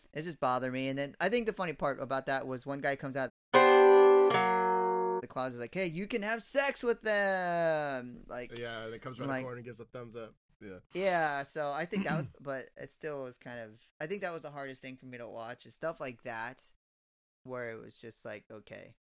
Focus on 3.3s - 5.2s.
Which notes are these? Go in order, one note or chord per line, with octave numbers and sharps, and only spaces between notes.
B3 D4 G4 C5
F#3 A#3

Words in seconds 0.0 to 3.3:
It just bothered me. And then I think the funny part about that was one guy comes out of